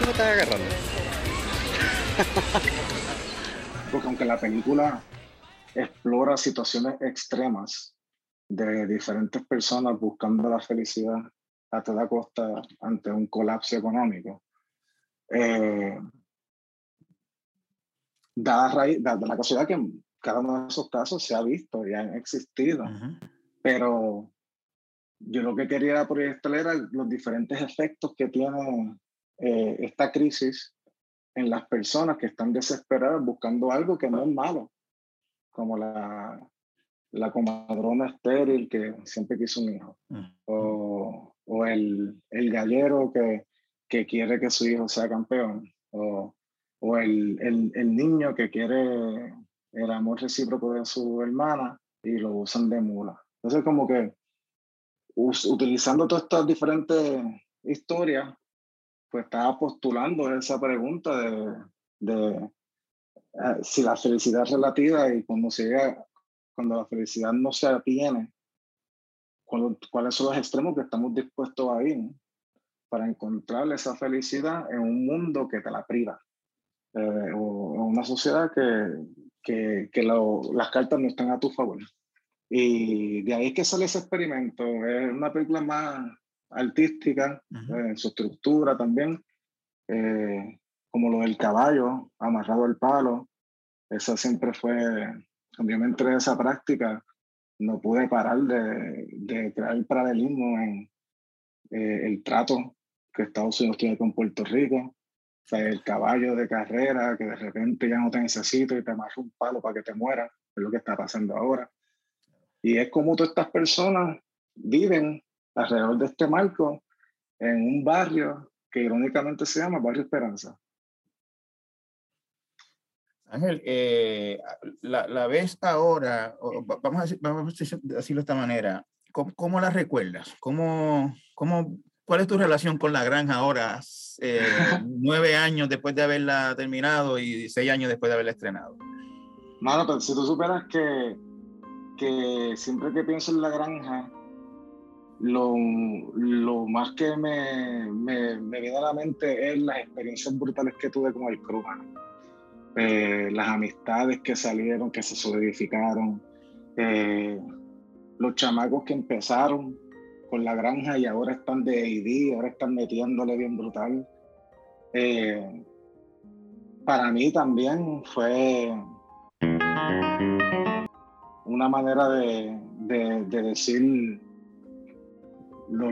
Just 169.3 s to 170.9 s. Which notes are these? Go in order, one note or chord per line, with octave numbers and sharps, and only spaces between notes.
E2
G#4
D#3
F#2
D#4
G2
D#5
F#3
A3